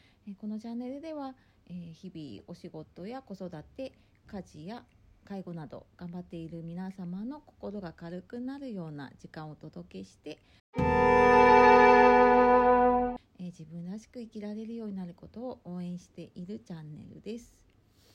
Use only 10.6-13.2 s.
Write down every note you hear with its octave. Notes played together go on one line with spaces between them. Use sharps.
D#1 B3 G#4 A#4 A5